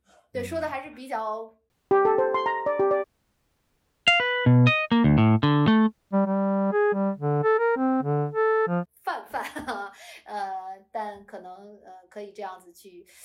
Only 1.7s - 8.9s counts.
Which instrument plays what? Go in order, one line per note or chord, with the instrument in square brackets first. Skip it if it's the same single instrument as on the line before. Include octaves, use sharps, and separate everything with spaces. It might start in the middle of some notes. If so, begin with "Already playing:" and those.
[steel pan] G4
A4
C5
C6
A#5
D5
G4
D5
[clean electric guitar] F5
B4
B2
D#5
A#3
D2
A2
D3
A3
[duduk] G3
G3
G#4
G3
D3
A4
A#4
C4
D3
A4
F3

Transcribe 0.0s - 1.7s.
对。说的还是比较